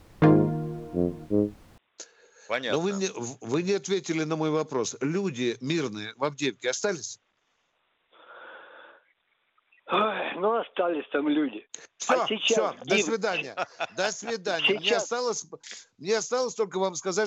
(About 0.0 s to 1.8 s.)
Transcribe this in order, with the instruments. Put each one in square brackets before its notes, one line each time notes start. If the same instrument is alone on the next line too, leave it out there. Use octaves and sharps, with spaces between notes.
[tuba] G#2 [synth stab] D#3 A#3 F4
[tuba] F2
G#2